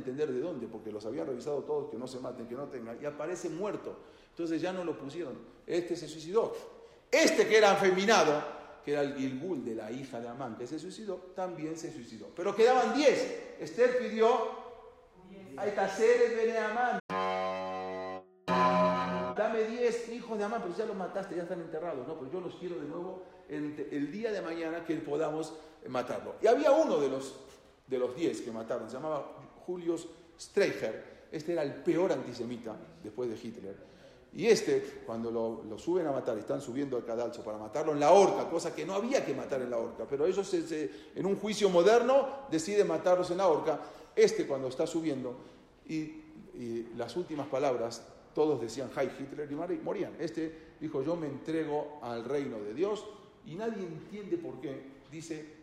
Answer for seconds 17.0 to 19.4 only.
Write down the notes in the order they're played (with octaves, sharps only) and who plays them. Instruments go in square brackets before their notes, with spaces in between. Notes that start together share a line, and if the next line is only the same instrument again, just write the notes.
[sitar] F#2
F2 B2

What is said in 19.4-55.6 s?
dame 10 hijos de Amán, pero ya los mataste, ya están enterrados. No, pero yo los quiero de nuevo el, día de mañana que podamos matarlo. Y había uno de los, de los 10 que mataron, se llamaba Julius Streicher. Este era el peor antisemita después de Hitler. Y este, cuando lo, suben a matar, están subiendo al cadalso para matarlo en la horca, cosa que no había que matar en la horca, pero ellos en un juicio moderno deciden matarlos en la horca. Este, cuando está subiendo, y las últimas palabras, todos decían Hi Hitler y morían. Este dijo, yo me entrego al reino de Dios y nadie entiende por qué. Dice